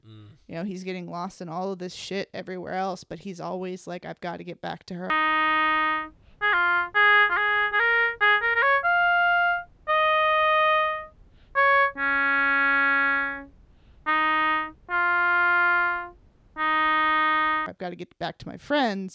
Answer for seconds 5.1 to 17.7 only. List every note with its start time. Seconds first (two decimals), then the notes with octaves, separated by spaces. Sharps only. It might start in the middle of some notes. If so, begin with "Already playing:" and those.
Already playing: D#4
6.42 G#4
6.53 F4
6.95 G#4
7.30 F4
7.37 G#4
7.73 G#4
7.79 A#4
8.21 G#4
8.42 A#4
8.55 A#4
8.62 C#5
8.84 F5
9.88 D#5
11.56 C#5
11.98 C#4
14.07 D#4
14.91 F4
16.58 D#4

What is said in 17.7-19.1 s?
I've got to get back to my friends.